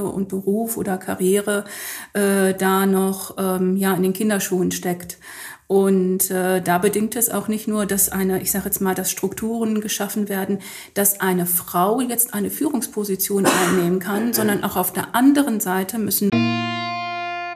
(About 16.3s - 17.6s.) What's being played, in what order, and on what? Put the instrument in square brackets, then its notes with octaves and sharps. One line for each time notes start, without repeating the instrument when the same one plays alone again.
[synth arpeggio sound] A#2 A#3 E4 [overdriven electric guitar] F4